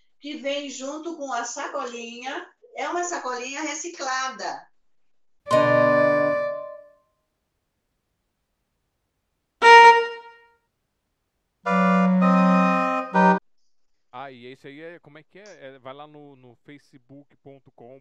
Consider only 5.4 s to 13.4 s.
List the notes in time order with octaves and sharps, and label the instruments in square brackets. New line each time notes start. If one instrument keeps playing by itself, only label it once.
[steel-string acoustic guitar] B2 D3 [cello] D5 [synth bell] D#5 C6
[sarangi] A#4
[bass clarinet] F#3 [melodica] B4 D5 F5
[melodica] C4 D#5 D#6
[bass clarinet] F#3 [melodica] D#4 G4 B4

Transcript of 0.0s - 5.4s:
que vem junto com a sacolinha, é uma sacolinha reciclada.